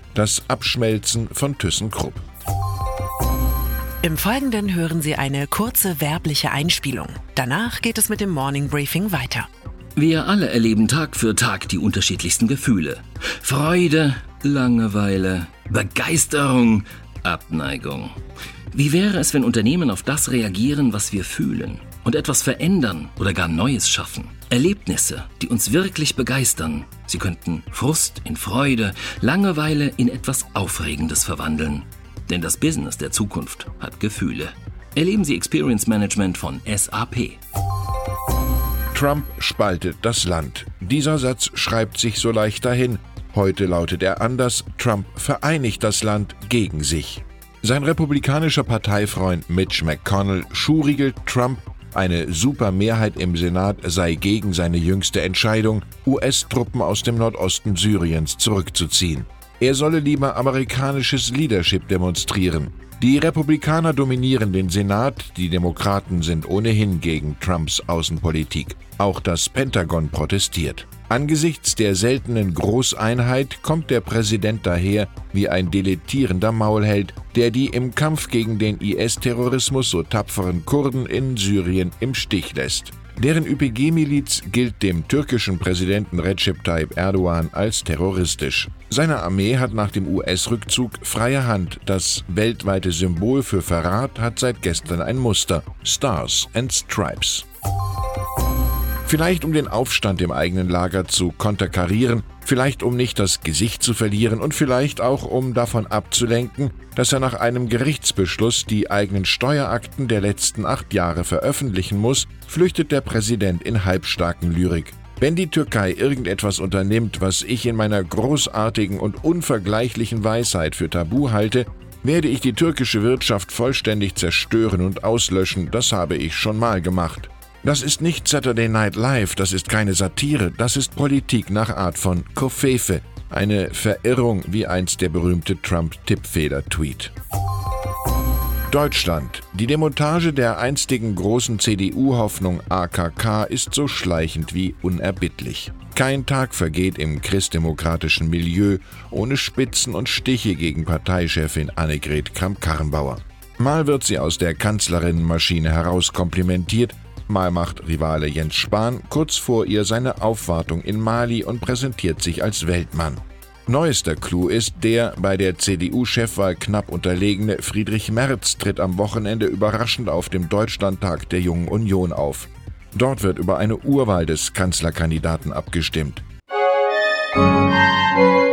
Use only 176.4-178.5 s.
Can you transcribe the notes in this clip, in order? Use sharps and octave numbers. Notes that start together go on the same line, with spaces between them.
G#4 C#5 F#5
D#5 A6
G1 F#2 G#3 C#4 D#6 C#7
A5 A#5 C6 G6 A#6
F#3 C#4 B4 C7